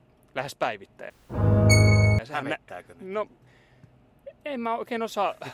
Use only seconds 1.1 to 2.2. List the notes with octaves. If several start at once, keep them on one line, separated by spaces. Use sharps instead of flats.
G#1 E2 G#3
C#7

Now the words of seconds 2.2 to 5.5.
Ja sehän Hävettääkö nyt? No, en mä oikein osaa